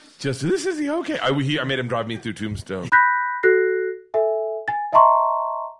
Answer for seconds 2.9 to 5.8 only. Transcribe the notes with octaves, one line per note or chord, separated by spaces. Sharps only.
B5 F#6 G6 A#6 B6
F#4 A4 F#6 A#6 C7
A4 E5 G#5
G#5 A6
D#5 E5 A5 A#5 C6 C#6